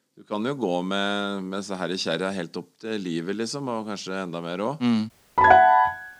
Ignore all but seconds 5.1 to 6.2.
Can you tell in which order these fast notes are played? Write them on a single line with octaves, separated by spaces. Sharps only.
B5 A5 G#6 E5 F#5